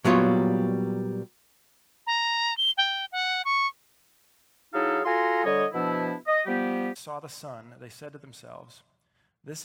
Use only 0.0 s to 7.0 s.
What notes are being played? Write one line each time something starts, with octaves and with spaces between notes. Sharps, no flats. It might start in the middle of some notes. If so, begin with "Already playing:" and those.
A#2 F#3 G3 B3 F4 C#5
A#5
G7
G5
F#5
C#6
F#3 D#4 E4 G#4 A4 F5
F4 F#4 A4 G#5 A#5 C6
D3 G3 C#5 D#5
B2 F3 B3 D4 E4
D#5
F3 G3 B3 G4